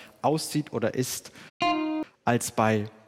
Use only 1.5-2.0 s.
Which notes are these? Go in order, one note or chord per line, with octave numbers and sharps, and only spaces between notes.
D#4 F4